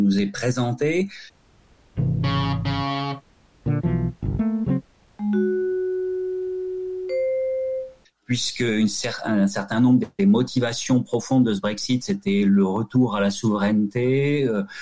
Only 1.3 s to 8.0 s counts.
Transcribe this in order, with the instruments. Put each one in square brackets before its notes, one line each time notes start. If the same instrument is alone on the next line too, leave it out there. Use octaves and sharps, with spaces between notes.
[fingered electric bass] G#1 C3 E3
[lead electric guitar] C#3
C#3
[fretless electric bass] A#2 D3
B1 B2 E3 F3
G1 C2
A3 A#3
C#3 F#3 G3 C4
[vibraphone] G#3
F#4
C5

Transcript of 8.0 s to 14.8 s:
puisque un certain nombre des motivations profondes de ce Brexit, c'était le retour à la souveraineté, euh,